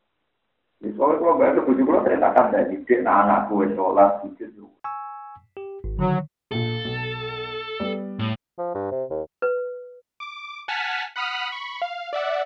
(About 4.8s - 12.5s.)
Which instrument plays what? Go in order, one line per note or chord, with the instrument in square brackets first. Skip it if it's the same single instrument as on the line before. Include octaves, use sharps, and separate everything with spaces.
[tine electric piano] G#5 C#6 E6
G4
G#1
[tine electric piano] D3 D#3 [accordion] F#3
[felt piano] A#1 A#2 [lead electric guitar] A4
[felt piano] B1
G3 B3 D5
[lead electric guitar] A2
[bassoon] F3
G2
C3
D#2
[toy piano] B4
[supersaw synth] D6
F#5 G#5 A5 F6 B6
F#5 B5 D#6 F6 F#6 B6
B5 C#6
F5
D5 E5 F#5